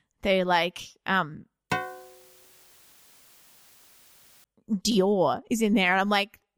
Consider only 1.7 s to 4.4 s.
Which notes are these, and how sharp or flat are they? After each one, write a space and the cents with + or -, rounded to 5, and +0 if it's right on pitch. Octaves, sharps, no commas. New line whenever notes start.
F#4 +0 C5 -30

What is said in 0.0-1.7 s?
They're like, um,